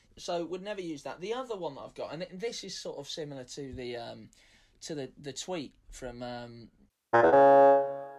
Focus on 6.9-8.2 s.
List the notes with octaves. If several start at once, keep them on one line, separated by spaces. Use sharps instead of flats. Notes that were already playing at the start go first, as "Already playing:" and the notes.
A#2
E2
C#3